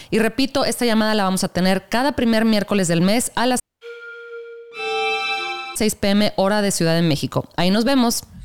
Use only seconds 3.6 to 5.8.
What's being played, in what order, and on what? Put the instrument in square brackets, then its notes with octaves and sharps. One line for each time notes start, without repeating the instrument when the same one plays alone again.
[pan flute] A#4
[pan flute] A4 [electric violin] G5 D6 [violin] E6
[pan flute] F4